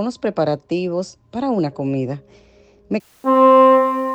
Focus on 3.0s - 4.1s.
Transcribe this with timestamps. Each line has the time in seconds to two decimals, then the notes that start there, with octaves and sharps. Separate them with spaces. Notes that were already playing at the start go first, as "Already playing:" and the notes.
3.26 C4